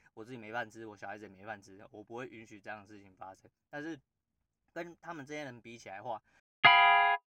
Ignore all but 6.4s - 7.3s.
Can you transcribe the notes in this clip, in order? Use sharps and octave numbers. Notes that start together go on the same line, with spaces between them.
G#4 F5 G5 B5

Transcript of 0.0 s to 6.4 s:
我自己没饭吃，我小孩子也没饭吃，我不会允许这样的事情发生。但是。跟他们这些人比起来的话，